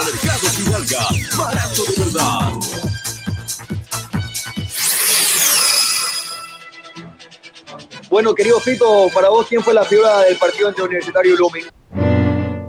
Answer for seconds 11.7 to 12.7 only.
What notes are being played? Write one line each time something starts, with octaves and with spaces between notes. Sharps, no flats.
F#2 A#2 D3 B3 D4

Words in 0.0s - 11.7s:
Mercado Fidalga, barato de verdad. Bueno, querido Fito, para vos, ¿quién fue la figura del partido entre Universitario y Blooming?